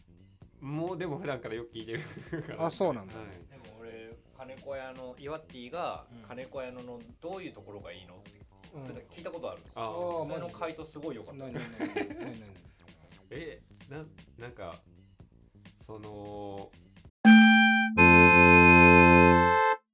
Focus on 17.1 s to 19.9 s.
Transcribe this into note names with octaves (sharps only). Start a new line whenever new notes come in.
A3 G5
F2 A4 C5 D#7
F2